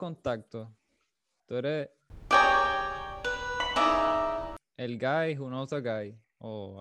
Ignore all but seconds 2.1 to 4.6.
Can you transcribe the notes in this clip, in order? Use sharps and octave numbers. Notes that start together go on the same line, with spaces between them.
G4 G#4 C#5 D5 G5 A#5
B4
B5
C#3 E3 D#4 D5 E5 A#5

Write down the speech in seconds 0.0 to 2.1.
contactos. Tú eres